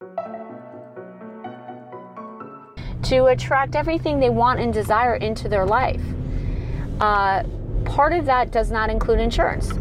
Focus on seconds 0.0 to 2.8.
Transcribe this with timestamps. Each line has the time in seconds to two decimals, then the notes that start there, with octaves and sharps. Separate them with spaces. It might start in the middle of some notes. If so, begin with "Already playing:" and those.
0.01 F#3
0.18 E5
0.25 A3
0.34 E5
0.49 B2
0.74 B2
0.96 F#3
1.21 A3
1.44 B2 F#5
1.68 B2 F#5
1.92 F#3 B5
2.17 A3 C#6
2.40 C#3 E6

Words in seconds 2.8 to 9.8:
to attract everything they want and desire into their life. Uh, part of that does not include insurance.